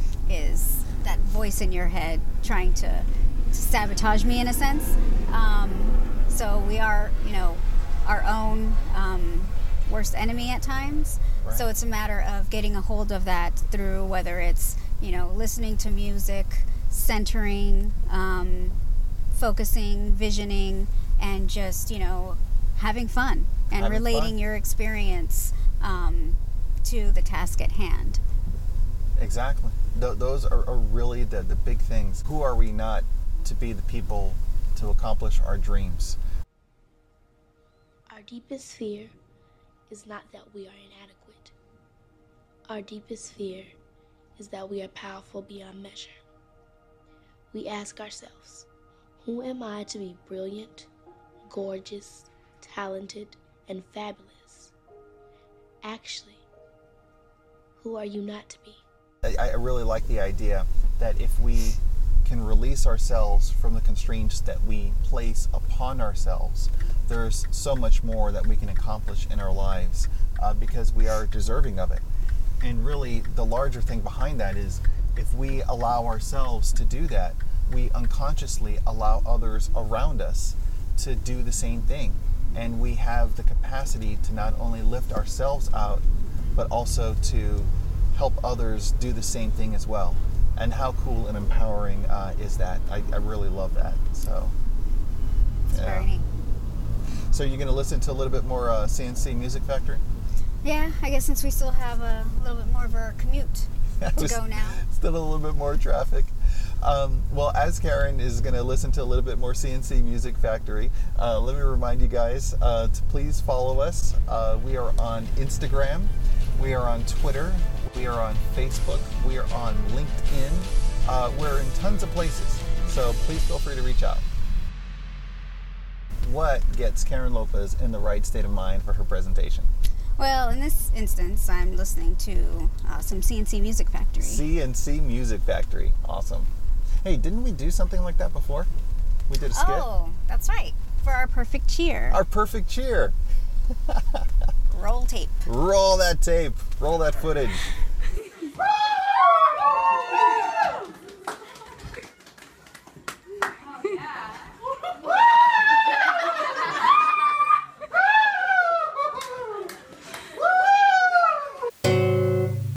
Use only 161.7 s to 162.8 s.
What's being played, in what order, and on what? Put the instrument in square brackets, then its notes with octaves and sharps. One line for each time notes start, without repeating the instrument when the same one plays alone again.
[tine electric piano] G#2 C3 [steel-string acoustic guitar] F#3 C5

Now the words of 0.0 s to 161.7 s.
is that voice in your head trying to, to sabotage me in a sense. Um, so we are, you know, our own um, worst enemy at times. So it's a matter of getting a hold of that through whether it's you know listening to music, centering, um, focusing, visioning, and just you know having fun and Having relating fun. your experience um, to the task at hand. Exactly. Th- those are, are really the, the big things. Who are we not to be the people to accomplish our dreams? Our deepest fear is not that we are inadequate. Our deepest fear is that we are powerful beyond measure. We ask ourselves, who am I to be brilliant, gorgeous, talented, and fabulous? Actually, who are you not to be? I, I really like the idea that if we can release ourselves from the constraints that we place upon ourselves, there's so much more that we can accomplish in our lives uh, because we are deserving of it. And really, the larger thing behind that is if we allow ourselves to do that, we unconsciously allow others around us to do the same thing. And we have the capacity to not only lift ourselves out, but also to help others do the same thing as well. And how cool and empowering uh, is that? I, I really love that. So, It's very neat. So you're going to listen to a little bit more uh, C+C Music Factory? Yeah, I guess since we still have a little bit more of our commute to go now. Still a little bit more traffic. Um, well, as Karen is going to listen to a little bit more C+C Music Factory, uh, let me remind you guys uh, to please follow us. Uh, we are on Instagram, we are on Twitter, we are on Facebook, we are on LinkedIn. Uh, we're in tons of places, so please feel free to reach out. What gets Karen Lopez in the right state of mind for her presentation? Well, in this instance, I'm listening to uh, some C+C Music Factory. C+C Music Factory. Awesome. Hey, didn't we do something like that before? We did a skit. Oh, that's right. For our perfect cheer. Our perfect cheer. Roll tape. Roll that tape. Roll that footage.